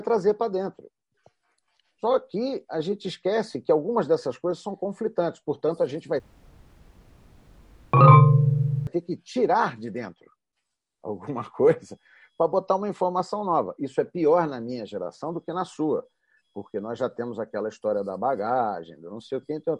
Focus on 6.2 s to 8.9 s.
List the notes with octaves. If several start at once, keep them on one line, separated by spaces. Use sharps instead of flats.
C3
D3
B2